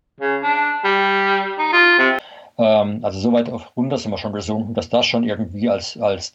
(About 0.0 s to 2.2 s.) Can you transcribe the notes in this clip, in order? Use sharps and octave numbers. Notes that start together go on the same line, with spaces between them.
C#3
D4
G3
D#4
F4
C3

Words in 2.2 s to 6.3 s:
ähm, also so weit runter sind wir schon gesunken, dass das schon irgendwie als, als